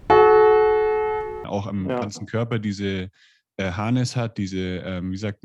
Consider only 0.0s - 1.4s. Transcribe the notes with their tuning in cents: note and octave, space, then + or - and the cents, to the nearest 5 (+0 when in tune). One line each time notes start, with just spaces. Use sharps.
F#4 +0 A4 -40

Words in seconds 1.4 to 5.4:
auch am ja. ganzen Körper diese äh, Harness hat, diese, ähm, wie sagt